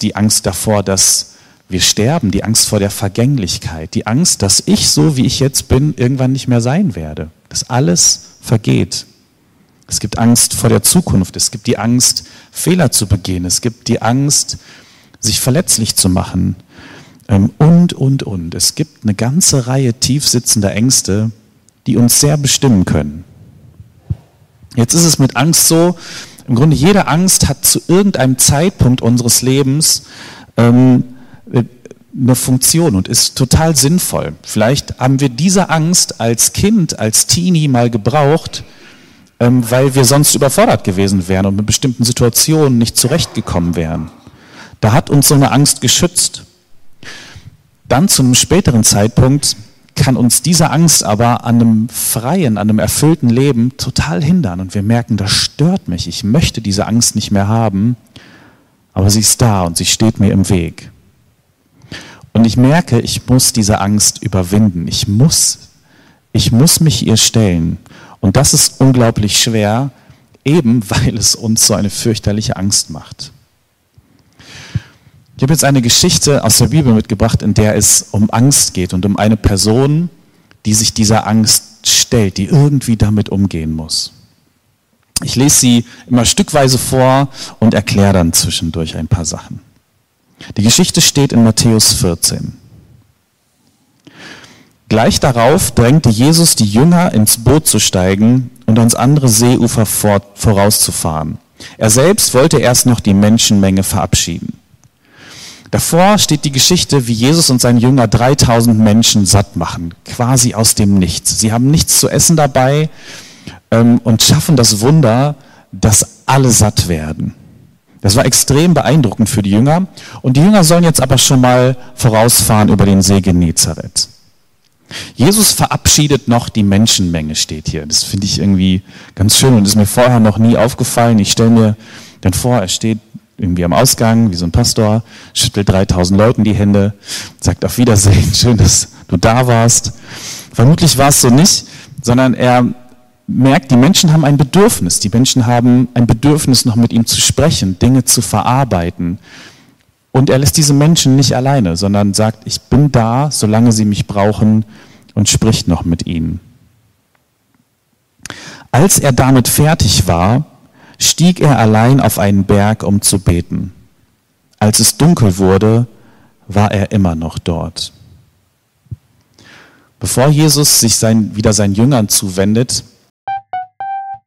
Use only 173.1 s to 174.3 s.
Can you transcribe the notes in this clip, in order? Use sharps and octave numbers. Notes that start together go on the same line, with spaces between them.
G5
F#5
G5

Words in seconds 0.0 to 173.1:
die Angst davor, dass wir sterben, die Angst vor der Vergänglichkeit, die Angst, dass ich, so wie ich jetzt bin, irgendwann nicht mehr sein werde, dass alles vergeht. Es gibt Angst vor der Zukunft, es gibt die Angst, Fehler zu begehen, es gibt die Angst, sich verletzlich zu machen ähm, und, und, und. Es gibt eine ganze Reihe tiefsitzender Ängste, die uns sehr bestimmen können. Jetzt ist es mit Angst so, im Grunde jede Angst hat zu irgendeinem Zeitpunkt unseres Lebens ähm, eine Funktion und ist total sinnvoll. Vielleicht haben wir diese Angst als Kind, als Teenie mal gebraucht, ähm, weil wir sonst überfordert gewesen wären und mit bestimmten Situationen nicht zurechtgekommen wären. Da hat uns so eine Angst geschützt. Dann zu einem späteren Zeitpunkt kann uns diese Angst aber an einem freien, an einem erfüllten Leben total hindern. Und wir merken, das stört mich. Ich möchte diese Angst nicht mehr haben, aber sie ist da und sie steht mir im Weg. Und ich merke, ich muss diese Angst überwinden. Ich muss, ich muss mich ihr stellen. Und das ist unglaublich schwer, eben weil es uns so eine fürchterliche Angst macht. Ich habe jetzt eine Geschichte aus der Bibel mitgebracht, in der es um Angst geht und um eine Person, die sich dieser Angst stellt, die irgendwie damit umgehen muss. Ich lese sie immer stückweise vor und erkläre dann zwischendurch ein paar Sachen. Die Geschichte steht in Matthäus 14. Gleich darauf drängte Jesus die Jünger ins Boot zu steigen und ans andere Seeufer vorauszufahren. Er selbst wollte erst noch die Menschenmenge verabschieden. Davor steht die Geschichte, wie Jesus und sein Jünger 3000 Menschen satt machen, quasi aus dem Nichts. Sie haben nichts zu essen dabei ähm, und schaffen das Wunder, dass alle satt werden. Das war extrem beeindruckend für die Jünger. Und die Jünger sollen jetzt aber schon mal vorausfahren über den See Genezareth. Jesus verabschiedet noch die Menschenmenge, steht hier. Das finde ich irgendwie ganz schön und ist mir vorher noch nie aufgefallen. Ich stelle mir dann vor, er steht irgendwie am Ausgang, wie so ein Pastor, schüttelt 3000 Leuten die Hände, sagt auf Wiedersehen, schön, dass du da warst. Vermutlich war es so nicht, sondern er merkt, die Menschen haben ein Bedürfnis. Die Menschen haben ein Bedürfnis, noch mit ihm zu sprechen, Dinge zu verarbeiten. Und er lässt diese Menschen nicht alleine, sondern sagt, ich bin da, solange sie mich brauchen und spricht noch mit ihnen. Als er damit fertig war, stieg er allein auf einen Berg, um zu beten. Als es dunkel wurde, war er immer noch dort. Bevor Jesus sich sein, wieder seinen Jüngern zuwendet,